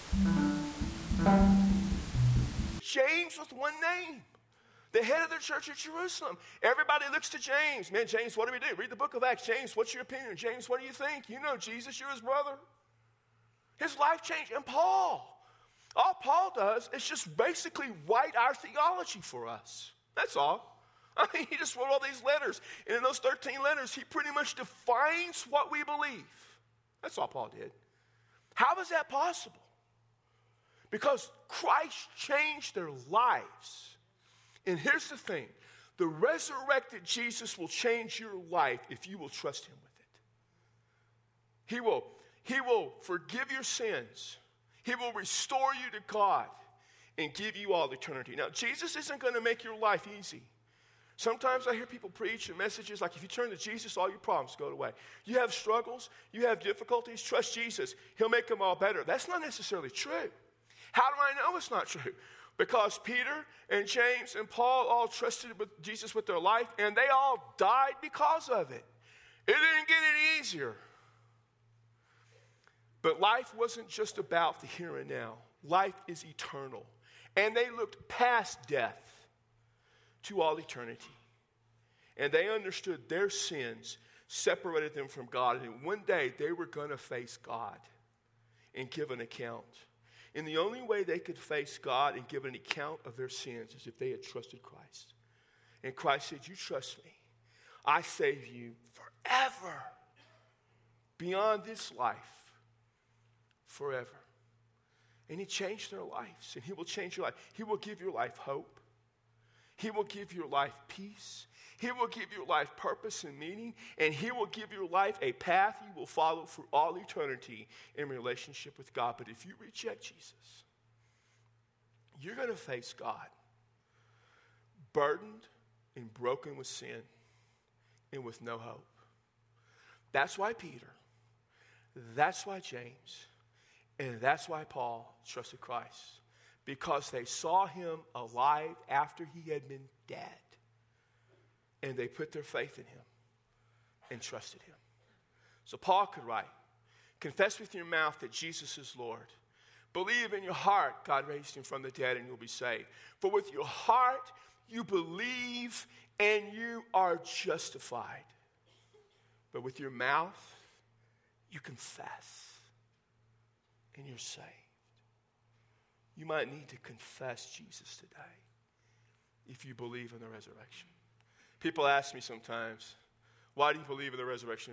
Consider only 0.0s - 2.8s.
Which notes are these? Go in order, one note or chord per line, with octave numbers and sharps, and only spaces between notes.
G3
E3
D3
E3
G3
E3
G3
G3
E3
D3
B2
D3
E3